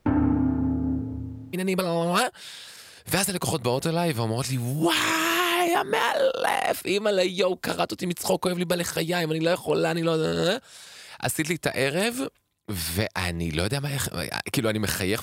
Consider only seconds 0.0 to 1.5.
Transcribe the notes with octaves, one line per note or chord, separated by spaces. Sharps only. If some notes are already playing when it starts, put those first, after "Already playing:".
D#2 A2 C4 D4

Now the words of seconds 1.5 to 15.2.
עניינים, בלה, בלה, בלה." ואז הלקוחות באות אליי ואומרות לי, וואי, המאלף, אימא'לה, יואו, קראת אותי מצחוק, כואב לי בלחיים, אני לא יכולה, אני לא... עשית לי את הערב, ואני לא יודע מה, כאילו אני מחייך